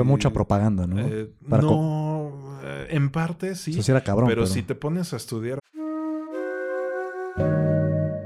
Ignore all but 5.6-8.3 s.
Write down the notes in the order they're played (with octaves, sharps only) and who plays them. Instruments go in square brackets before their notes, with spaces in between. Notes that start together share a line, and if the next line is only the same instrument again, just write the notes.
[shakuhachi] D#4
[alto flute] F#4 [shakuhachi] C5
[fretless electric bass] G2 D#3 [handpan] A3 C#5 [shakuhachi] D#5